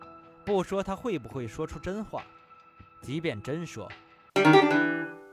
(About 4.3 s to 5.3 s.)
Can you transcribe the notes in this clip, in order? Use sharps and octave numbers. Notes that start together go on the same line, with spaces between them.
G3
D#3
G4
D4
E3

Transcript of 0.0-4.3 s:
不说他会不会说出真话，即便真说，